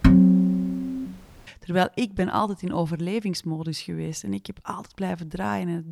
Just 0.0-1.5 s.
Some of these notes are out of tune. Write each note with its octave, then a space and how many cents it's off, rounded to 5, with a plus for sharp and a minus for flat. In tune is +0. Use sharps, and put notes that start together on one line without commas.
F#3 +0 C4 +0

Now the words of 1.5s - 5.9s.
Terwijl ik ben altijd in overlevingsmodus geweest en ik heb altijd blijven draaien en het